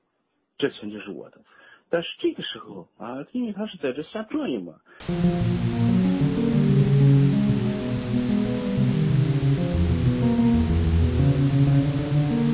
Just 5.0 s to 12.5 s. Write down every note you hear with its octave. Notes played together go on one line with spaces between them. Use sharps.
F3
F3
A#2
A#2
A#3
F#3
C#4
D3
A#3
G3
C#3
C#3
C#4
F#3
G#3
B2
G#3
B3
B2
B3
G#3
B3
G3
C3
D#3
C3
C#3
C#3
F3
E2
B2
B2
A#3
A#3
E2
E2
E2
B2
C#3
C#3
C#3
C#3
D3
D3
D3
A#3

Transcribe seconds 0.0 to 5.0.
这钱就是我的。但是这个时候啊，因为他是在这瞎转悠嘛，